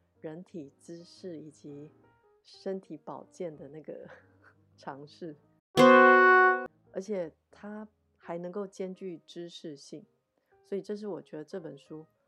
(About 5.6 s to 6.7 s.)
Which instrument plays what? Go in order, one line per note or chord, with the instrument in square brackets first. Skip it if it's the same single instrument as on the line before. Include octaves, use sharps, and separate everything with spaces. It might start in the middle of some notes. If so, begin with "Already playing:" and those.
[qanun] B3 C5 [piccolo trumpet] F#4